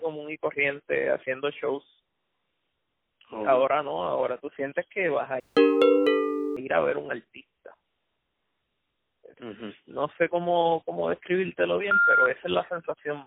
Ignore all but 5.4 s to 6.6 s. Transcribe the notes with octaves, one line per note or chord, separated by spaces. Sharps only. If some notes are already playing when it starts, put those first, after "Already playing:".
D4 G4 A#4
B4
A4